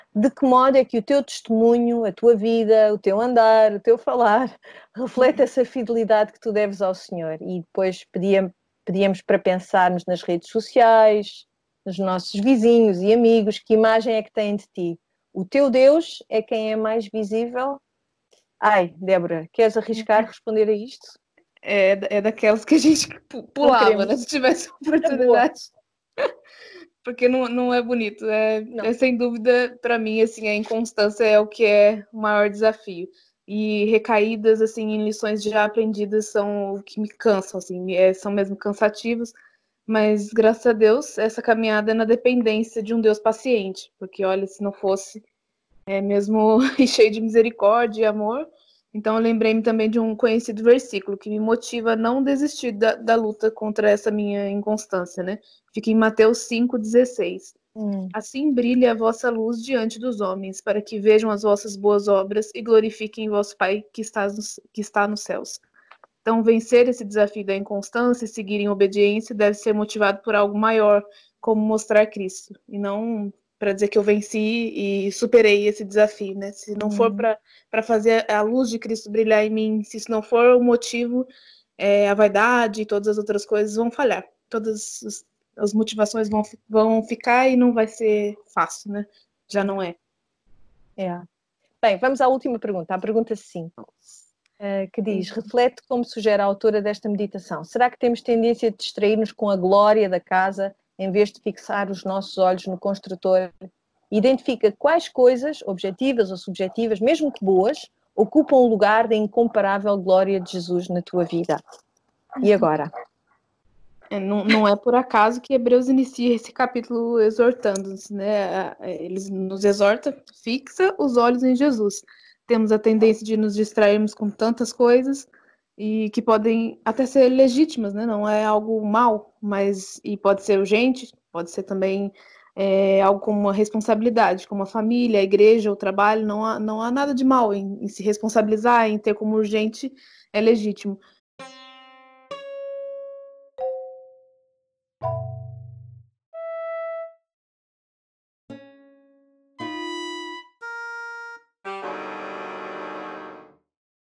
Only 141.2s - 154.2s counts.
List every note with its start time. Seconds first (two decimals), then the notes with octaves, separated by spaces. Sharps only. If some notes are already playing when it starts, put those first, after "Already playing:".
141.39 C4
142.31 C#5
143.58 C5 F#5
145.01 G2 B2 E5 F#5 B5
146.34 E5
148.50 C#4
149.60 D#4 F4 B5
150.62 A#4
151.65 G3 G4
151.82 D#2 B2 D3 F#3 G3 D#4